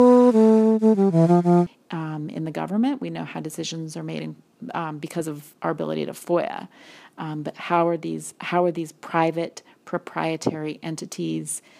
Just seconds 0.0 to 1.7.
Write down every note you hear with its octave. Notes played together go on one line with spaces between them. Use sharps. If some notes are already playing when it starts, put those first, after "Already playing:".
Already playing: B3
A3
A3
G3
E3
F3
F3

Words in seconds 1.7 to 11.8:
um, in the government. We know how decisions are made in, um, because of our ability to FOIA. Um, but how are these how are these private proprietary entities